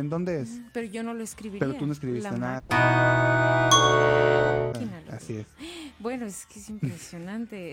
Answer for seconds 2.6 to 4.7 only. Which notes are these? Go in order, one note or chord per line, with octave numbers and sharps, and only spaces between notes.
B2 E3 D#4 F#5
D2 C#6